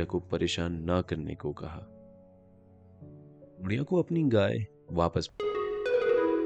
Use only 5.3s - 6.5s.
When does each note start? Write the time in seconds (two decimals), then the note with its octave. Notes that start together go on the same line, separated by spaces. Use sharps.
5.40 G#4
5.55 F#4
5.86 B4
5.94 A#4
6.02 G#4
6.09 F#4
6.18 E4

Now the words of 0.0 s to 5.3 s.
को परेशान ना करने को कहा। बुढ़िया को अपनी गाय वापस